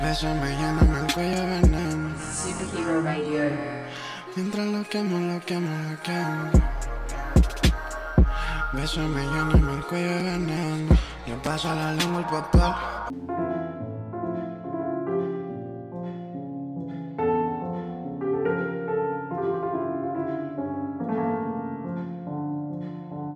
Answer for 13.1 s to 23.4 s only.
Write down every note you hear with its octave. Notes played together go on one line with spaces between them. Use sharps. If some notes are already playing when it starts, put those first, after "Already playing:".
Already playing: F2 C#3
F4
E3 E4
A2
F4
F3 E4
C#3 F4
E4
F4
F3 G4
A#2
F3
C#3
E3
E2 A4
F3
C#3
G4
A4
F3 A#4
C#3 A4
E3 F4
G4
F4
G4
F4
C#3 E4
F4
D3 E4
G2 C#4
E3 A#3
A3
A#3
C#3
F3
D3
F3
D3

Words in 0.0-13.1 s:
Bésame, lléname el cuello de veneno. Superhero Radio. Mientras lo quemo, lo quemo, lo quemo. Bésame, lléname el cuello de veneno. Le pasa la lengua al papel.